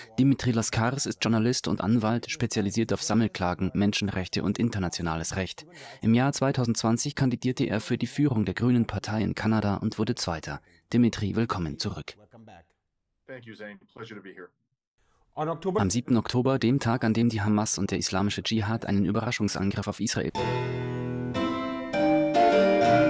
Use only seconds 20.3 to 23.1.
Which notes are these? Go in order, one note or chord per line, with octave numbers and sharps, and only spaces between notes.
E2 B2 B3 A5
C4 E4 C5
D#3 D5 G5
A3 B3 D4 F4 A4 F5
G3 A#3 D#4 D5
B2 D#3 C#4 D4 D5 F5